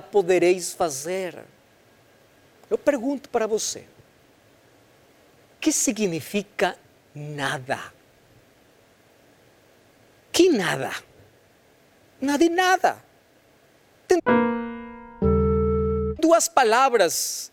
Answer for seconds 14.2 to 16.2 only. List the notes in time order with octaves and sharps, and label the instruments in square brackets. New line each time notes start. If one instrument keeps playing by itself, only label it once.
[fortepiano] A#3 B4
[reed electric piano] D#2 C#3 G3 [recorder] A4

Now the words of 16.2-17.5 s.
duas palavras